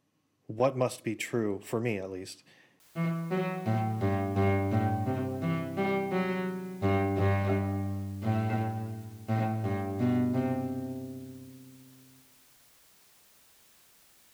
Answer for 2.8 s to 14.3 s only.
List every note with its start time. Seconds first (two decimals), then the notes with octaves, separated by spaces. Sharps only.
2.96 E3
3.31 F#3
3.66 A2
4.01 G2
4.36 G2
4.71 A2
5.06 C3
5.42 E3
5.77 G3
6.12 F#3
6.83 G2
7.17 G2
8.23 A2
9.29 A2
9.64 G2
10.00 B2
10.34 C3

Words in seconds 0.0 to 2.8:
what must be true, for me at least,